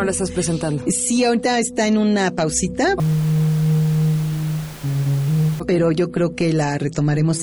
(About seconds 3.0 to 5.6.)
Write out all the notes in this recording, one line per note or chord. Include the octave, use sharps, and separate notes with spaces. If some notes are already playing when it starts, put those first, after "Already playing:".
Already playing: D#3
C#3
C#3
D#3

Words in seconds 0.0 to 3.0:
la estás presentando. Sí, ahorita está en una pausita,